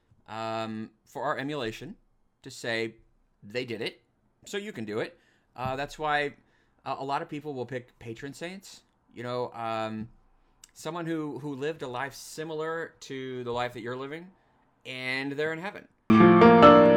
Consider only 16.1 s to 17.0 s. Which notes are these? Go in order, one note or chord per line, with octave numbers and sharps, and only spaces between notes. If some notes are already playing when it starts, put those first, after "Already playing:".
Already playing: A2 D6
F3
A#3
D4 E6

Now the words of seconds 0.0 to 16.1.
um, for our emulation to say they did it, so you can do it. Uh, that's why uh, a lot of people will pick patron saints. You know, um, someone who who lived a life similar to the life that you're living, and they're in heaven.